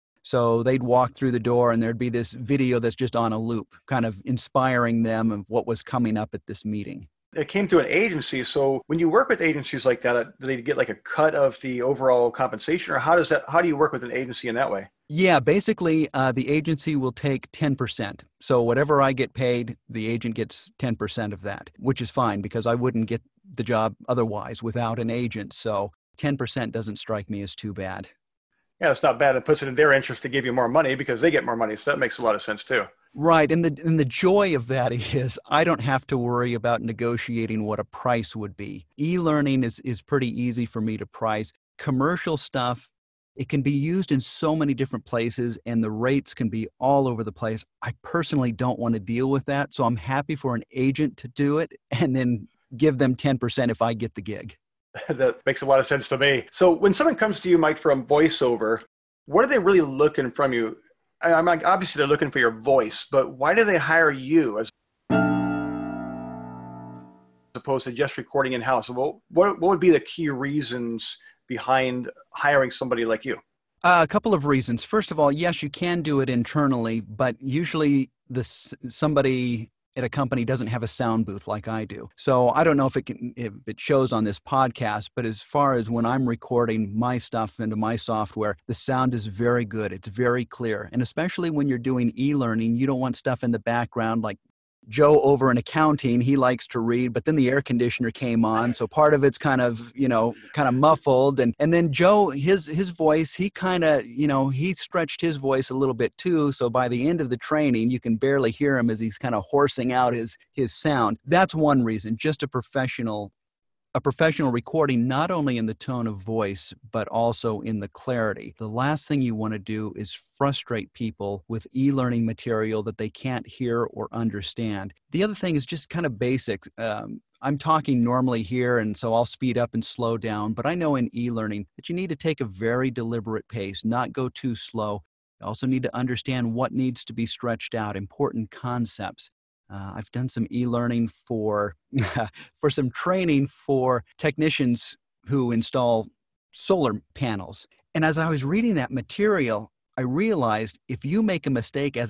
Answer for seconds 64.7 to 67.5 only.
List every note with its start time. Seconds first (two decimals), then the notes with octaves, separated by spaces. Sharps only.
65.10 B1 D4 E5 G5 F6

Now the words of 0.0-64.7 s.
So they'd walk through the door and there'd be this video that's just on a loop, kind of inspiring them of what was coming up at this meeting. It came through an agency. So when you work with agencies like that, uh, do they get like a cut of the overall compensation, or how does that? How do you work with an agency in that way? Yeah, basically, uh, the agency will take 10%. So, whatever I get paid, the agent gets 10% of that, which is fine because I wouldn't get the job otherwise without an agent. So, 10% doesn't strike me as too bad yeah, it's not bad. It puts it in their interest to give you more money because they get more money. So that makes a lot of sense too. Right. And the and the joy of that is I don't have to worry about negotiating what a price would be. E-learning is is pretty easy for me to price. Commercial stuff it can be used in so many different places and the rates can be all over the place. I personally don't want to deal with that, so I'm happy for an agent to do it and then give them 10% if I get the gig. that makes a lot of sense to me. So when someone comes to you, Mike, from voiceover, what are they really looking from you? I'm mean, obviously they're looking for your voice, but why do they hire you as